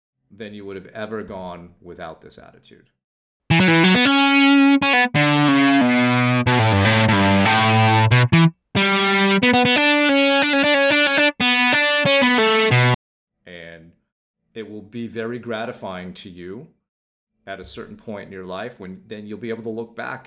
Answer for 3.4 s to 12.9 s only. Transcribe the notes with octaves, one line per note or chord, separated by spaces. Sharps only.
E3
F#3
E3
F#3
B3
C#4
C#4
B3
D3
C#3
B2
B2
A2
G2
A2
A2
G2
A2
B2
E3
G3
B3
B3
B3
D4
C#4
D4
C#4
D4
C#4
D4
C#4
D4
B3
D4
C#4
B3
A3
B2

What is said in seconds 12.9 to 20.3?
And it will be very gratifying to you at a certain point in your life when then you'll be able to look back